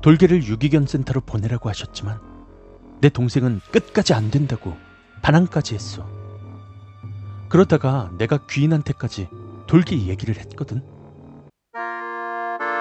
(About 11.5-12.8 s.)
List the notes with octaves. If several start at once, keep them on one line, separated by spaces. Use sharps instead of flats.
A#3 F4 A#4
A#3 D4 F4 A4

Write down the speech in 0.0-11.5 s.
돌개를 유기견 센터로 보내라고 하셨지만 내 동생은 끝까지 안 된다고 반항까지 했어. 그러다가 내가 귀인한테까지 돌개 얘기를 했거든.